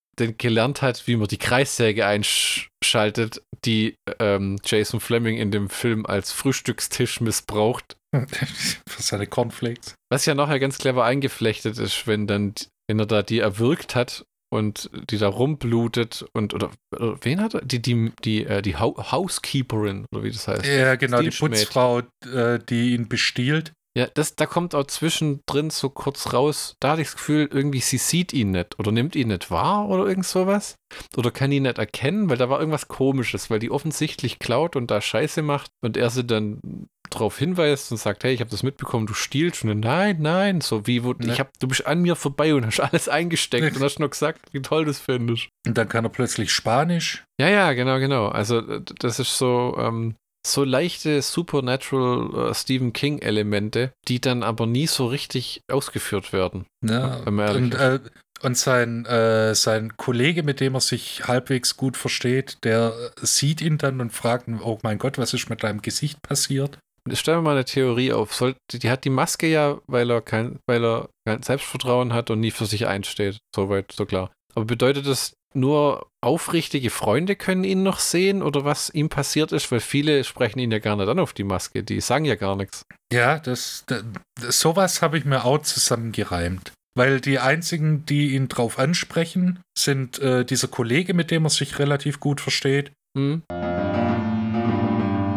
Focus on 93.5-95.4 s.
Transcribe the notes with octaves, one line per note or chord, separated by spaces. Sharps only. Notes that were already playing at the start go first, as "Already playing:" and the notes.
Already playing: F2
F2
G2
A#2
A2
A#2
A2
G2
G2
G2
A2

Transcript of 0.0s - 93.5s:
den gelernt hat, wie man die Kreissäge einschaltet, die ähm, Jason Fleming in dem Film als Frühstückstisch missbraucht. Für seine Cornflakes. Was ja nachher ganz clever eingeflechtet ist, wenn dann, wenn er da die erwürgt hat und die da rumblutet und oder, oder wen hat er? Die, die, die, äh, die Housekeeperin, oder wie das heißt. Ja, genau, die Putzfrau, äh, die ihn bestiehlt. Ja, das, da kommt auch zwischendrin so kurz raus, da hatte ich das Gefühl, irgendwie sie sieht ihn nicht oder nimmt ihn nicht wahr oder irgend sowas. Oder kann ihn nicht erkennen, weil da war irgendwas komisches, weil die offensichtlich klaut und da Scheiße macht und er sie dann darauf hinweist und sagt, hey, ich habe das mitbekommen, du stiehlst und dann, nein, nein, so wie, wo, ne. ich hab, du bist an mir vorbei und hast alles eingesteckt und hast nur gesagt, wie toll das findest. Und dann kann er plötzlich Spanisch. Ja, ja, genau, genau. Also das ist so, ähm, so leichte Supernatural uh, Stephen King Elemente, die dann aber nie so richtig ausgeführt werden. Ja, und, äh, und sein, äh, sein Kollege, mit dem er sich halbwegs gut versteht, der sieht ihn dann und fragt, oh mein Gott, was ist mit deinem Gesicht passiert? Stellen wir mal eine Theorie auf. Soll, die hat die Maske ja, weil er kein, weil er kein Selbstvertrauen hat und nie für sich einsteht. Soweit, so klar. Aber bedeutet das, nur aufrichtige Freunde können ihn noch sehen oder was ihm passiert ist, weil viele sprechen ihn ja nicht an auf die Maske, die sagen ja gar nichts. Ja, das, das sowas habe ich mir auch zusammengereimt. Weil die einzigen, die ihn drauf ansprechen, sind äh, dieser Kollege, mit dem er sich relativ gut versteht, Mhm.